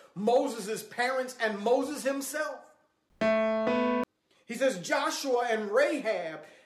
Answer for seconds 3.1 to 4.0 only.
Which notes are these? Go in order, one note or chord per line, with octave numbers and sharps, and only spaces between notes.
A3
B3